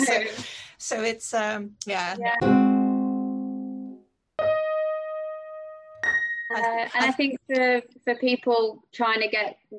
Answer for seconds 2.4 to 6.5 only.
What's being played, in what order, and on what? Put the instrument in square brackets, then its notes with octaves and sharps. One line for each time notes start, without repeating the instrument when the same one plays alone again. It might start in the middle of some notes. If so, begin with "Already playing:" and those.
[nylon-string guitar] G#3 C4 F#4
[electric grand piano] D#5
A#6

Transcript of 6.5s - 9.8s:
I, and I think for for people trying to get